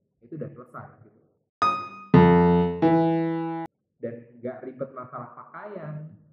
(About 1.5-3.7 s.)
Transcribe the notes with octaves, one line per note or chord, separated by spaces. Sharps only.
D#6
F2
E3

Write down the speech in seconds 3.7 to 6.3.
Dan nggak ribet masalah pakaian